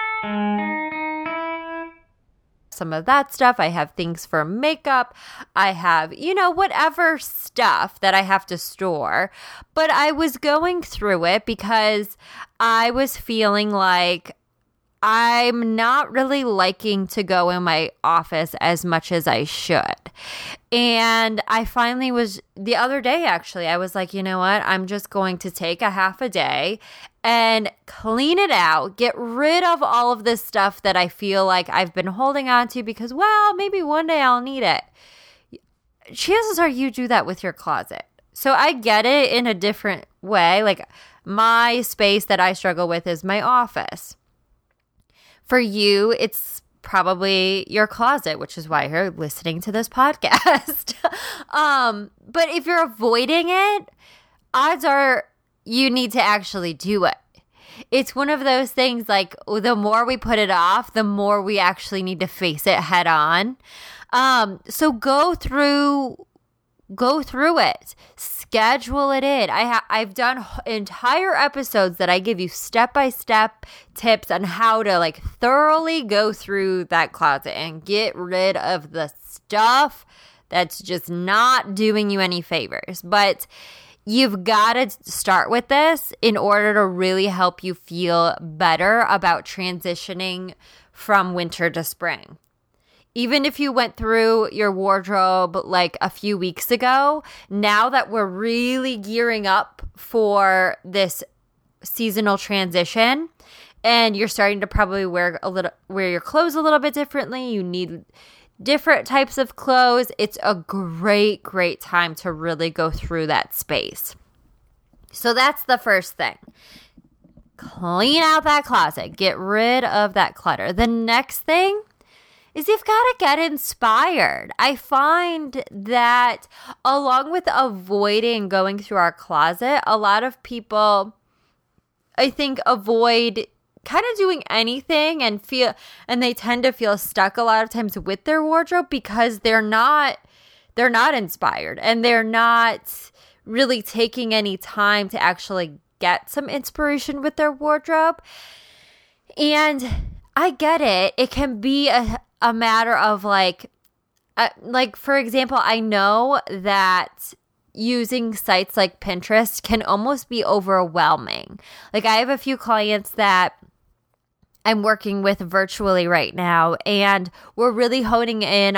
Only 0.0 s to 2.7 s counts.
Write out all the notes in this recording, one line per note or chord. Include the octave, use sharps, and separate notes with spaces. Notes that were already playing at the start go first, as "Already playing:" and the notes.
Already playing: A4
G#3
D#4
D#4
E4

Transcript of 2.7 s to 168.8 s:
some of that stuff. I have things for makeup. I have you know whatever stuff that I have to store. But I was going through it because I was feeling like I'm not really liking to go in my office as much as I should. And I finally was the other day, actually, I was like, you know what? I'm just going to take a half a day and clean it out, get rid of all of this stuff that I feel like I've been holding on to because, well, maybe one day I'll need it. Chances are you do that with your closet. So I get it in a different way. Like my space that I struggle with is my office. For you, it's probably your closet, which is why you're listening to this podcast. um, but if you're avoiding it, odds are you need to actually do it. It's one of those things like the more we put it off, the more we actually need to face it head on. Um, so go through go through it. Schedule it in. I ha- i've done entire episodes that i give you step by step tips on how to like thoroughly go through that closet and get rid of the stuff that's just not doing you any favors. But You've got to start with this in order to really help you feel better about transitioning from winter to spring even if you went through your wardrobe like a few weeks ago, now that we're really gearing up for this seasonal transition and you're starting to probably wear a little wear your clothes a little bit differently, you need different types of clothes. It's a great great time to really go through that space. So that's the first thing. Clean out that closet. Get rid of that clutter. The next thing is you've got to get inspired. I find that along with avoiding going through our closet, a lot of people, I think, avoid kind of doing anything and feel, and they tend to feel stuck a lot of times with their wardrobe because they're not, they're not inspired and they're not really taking any time to actually get some inspiration with their wardrobe. And I get it. It can be a, a matter of like uh, like for example, I know that using sites like Pinterest can almost be overwhelming. Like I have a few clients that I'm working with virtually right now, and we're really honing in